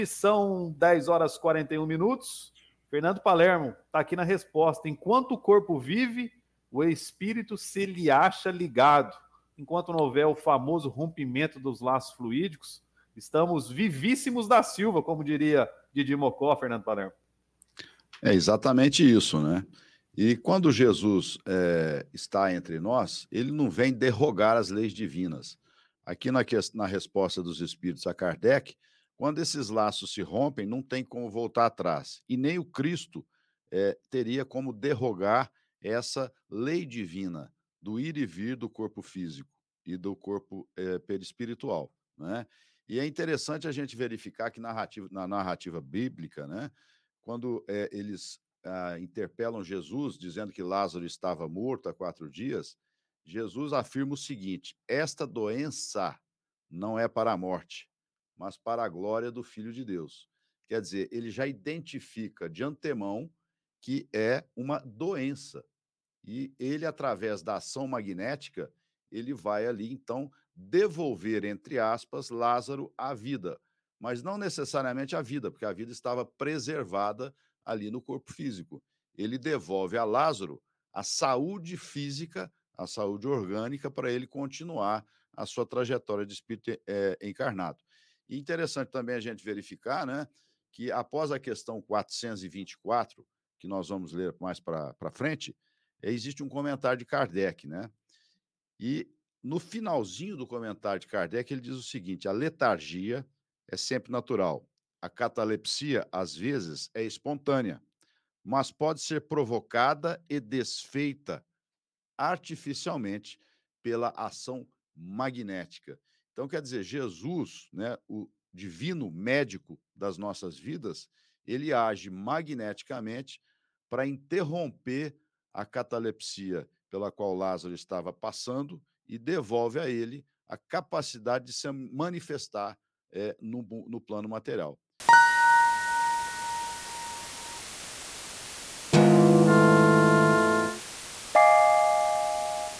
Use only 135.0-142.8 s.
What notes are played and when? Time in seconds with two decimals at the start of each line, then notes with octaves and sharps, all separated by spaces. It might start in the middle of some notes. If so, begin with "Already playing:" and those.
135.09 A#5 F#6
138.93 E2 G#2 D#3 E3 G#3 F4
139.47 A3 F4
141.35 D#5 F5 G#5 D6 C7